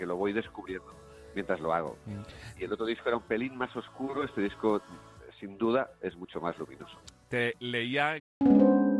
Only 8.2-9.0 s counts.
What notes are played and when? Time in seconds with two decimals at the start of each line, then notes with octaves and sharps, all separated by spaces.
8.41 C#4
8.46 B3
8.50 G#3
8.55 D4
8.59 C5